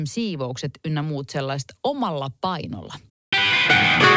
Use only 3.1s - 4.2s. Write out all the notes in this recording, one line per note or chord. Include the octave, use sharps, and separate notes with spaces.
G4 B4
F4 B4
F2 G#2 F#5 G5
E2 D#3
A2 F#4 G#4 D5